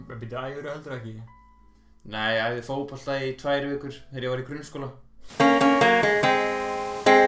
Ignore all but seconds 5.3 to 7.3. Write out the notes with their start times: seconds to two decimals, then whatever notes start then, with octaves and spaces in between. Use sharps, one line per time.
5.40 A#3 C#4
5.61 A#3 C#4
5.81 F#3 A#3
6.03 G#3
6.23 G#3 C4
7.06 G#3 C4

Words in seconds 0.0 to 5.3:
Býtti æfir heldur ekki? Nei, ég æfði fótbolta í tvær vikur Þegar ég var í grunnskóla.